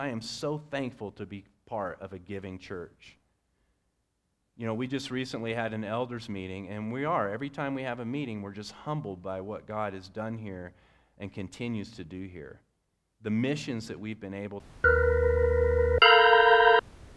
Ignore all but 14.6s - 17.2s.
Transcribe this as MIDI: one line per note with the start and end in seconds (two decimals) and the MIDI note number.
14.84 15.98 39
14.84 15.98 70
14.84 15.98 71
16.02 16.79 69
16.02 16.79 70
16.02 16.79 77
16.02 16.79 82
16.02 16.79 83
16.02 16.79 91